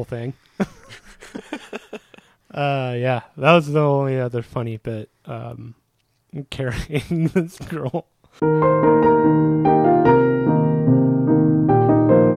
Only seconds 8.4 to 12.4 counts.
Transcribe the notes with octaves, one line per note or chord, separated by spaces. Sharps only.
D#3 A#4
C5 C6
A#3 D#4 A#4 A#5
A#4 A#5
D#3
A#3 D#4 G4 G5
F4 F5
C3 A#4 A#5
D#3 A#3 D#4
C3
D#3 A#3 D#4
A#2 G4 G5
D#4 D#5
F3 A#3 D#4 C5